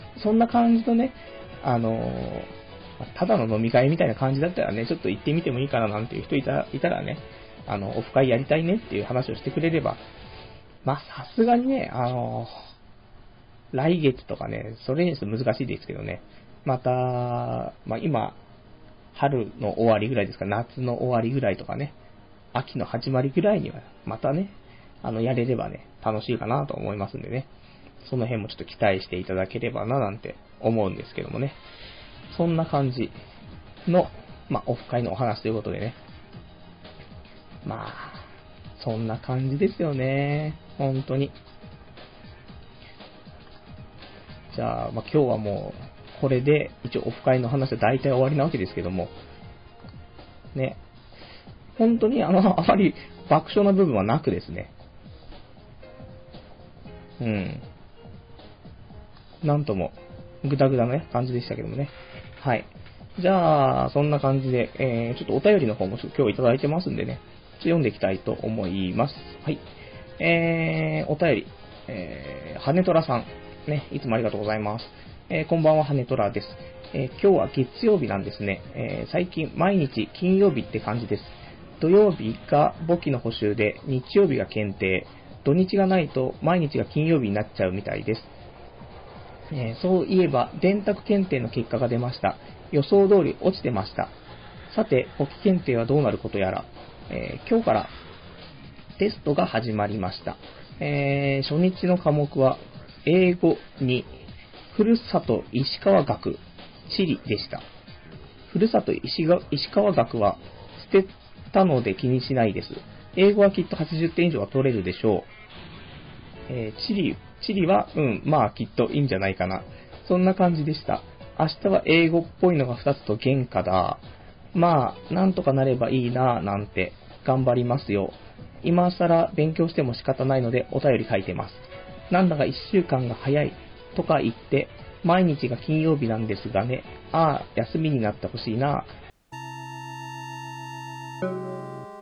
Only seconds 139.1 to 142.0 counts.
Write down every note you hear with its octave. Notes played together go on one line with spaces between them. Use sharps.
C3 E4 A5 A#5
F#3 G#3 G4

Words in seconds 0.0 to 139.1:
そんな感じのね、あの、ただの飲み会みたいな感じだったらね、ちょっと行ってみてもいいかななんていう人いたいたらね、あの、オフ会やりたいねっていう話をしてくれれば、まあ、さすがにね、あの、来月とかね、それにする難しいですけどね、また、まあ今、春の終わりぐらいですか、夏の終わりぐらいとかね、秋の始まりぐらいには、またね、あの、やれればね、楽しいかなと思いますんでね、その辺もちょっと期待していただければななんて思うんですけどもね、そんな感じの、まあ、オフ会のお話ということでね、まあ、そんな感じですよね。本当に。じゃあ、まあ、今日はもう、これで、一応オフ会の話は大体終わりなわけですけども、ね。本当にあの、 あまり爆笑な部分はなくですね。うん。なんとも、ぐだぐだな、感じでしたけどもね。はい。じゃあ、そんな感じで、えー、ちょっとお便りの方も今日いただいてますんでね、読んでいきたいと思います。はい。えー、お便り、えー、羽虎さん、ね、いつもありがとうございます。えー、こんばんは、羽虎です。えー、今日は月曜日なんですね。えー、最近、毎日金曜日って感じです。土曜日が簿記の補修で、日曜日が検定、土日がないと毎日が金曜日になっちゃうみたいです。えー、そういえば、電卓検定の結果が出ました。予想通り落ちてました。さて、簿記検定はどうなることやら。えー、今日からテストが始まりました。えー、初日の科目は、英語に、ふるさと石川学、地理でした。ふるさと石川学は捨てたので気にしないです。英語はきっと80点以上は取れるでしょう。えー、地理、地理は、うん、まあきっといいんじゃないかな。そんな感じでした。明日は英語っぽいのが2つと原価だ。まあ、なんとかなればいいなぁ、なんて、頑張りますよ。今更勉強しても仕方ないのでお便り書いてます。なんだか1週間が早い とか言って、毎日が金曜日なんですがね。ああ、休みになってほしいなぁ。